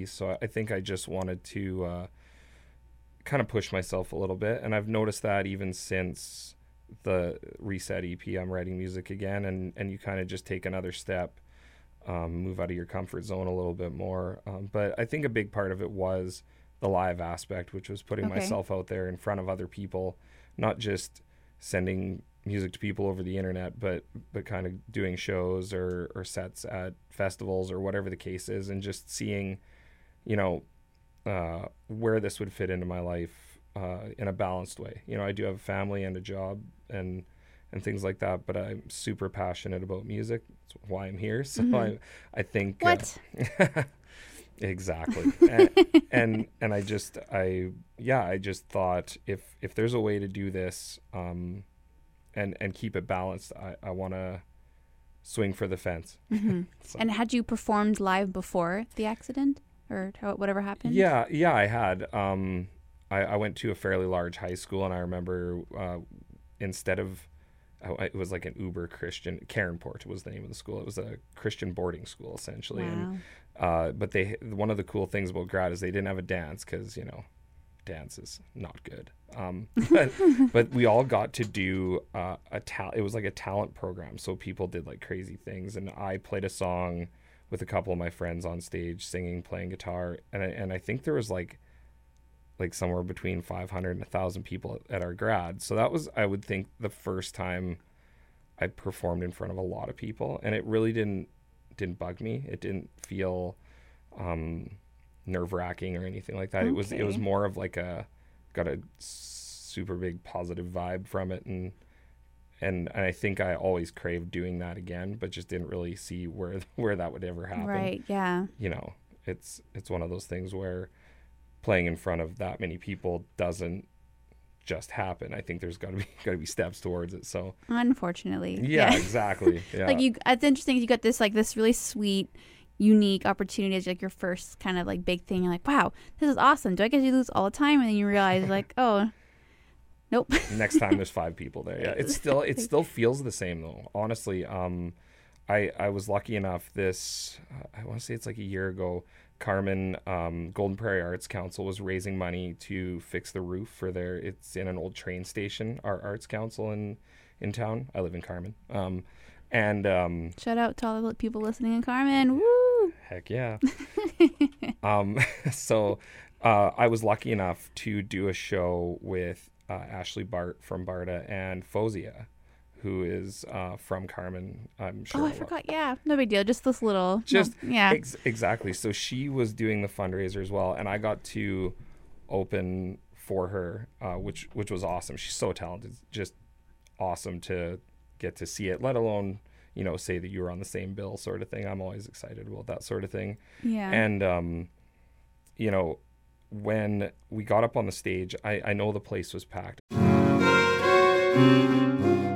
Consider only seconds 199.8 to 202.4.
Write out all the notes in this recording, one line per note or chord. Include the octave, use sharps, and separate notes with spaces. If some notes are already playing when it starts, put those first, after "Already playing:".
F#2 A2 C#3
A#4 C5
F#4 C5 C#5
C3 C4 C#4
G2 F4